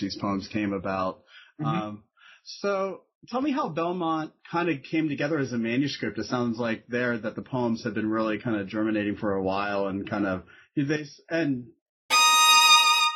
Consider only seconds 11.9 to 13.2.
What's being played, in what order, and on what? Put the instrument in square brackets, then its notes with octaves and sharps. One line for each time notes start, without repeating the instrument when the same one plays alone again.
[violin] A#5 D#6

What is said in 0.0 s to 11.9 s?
these poems came about. Mm-hmm. Um, so tell me how Belmont kind of came together as a manuscript. It sounds like there that the poems had been really kind of germinating for a while and kind of they and